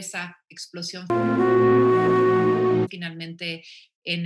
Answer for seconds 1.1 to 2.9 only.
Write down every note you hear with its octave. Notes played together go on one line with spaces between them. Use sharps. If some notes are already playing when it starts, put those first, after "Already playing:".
Already playing: A#2 A3 C4 F4
F#4
A#2 F3 A3 D#4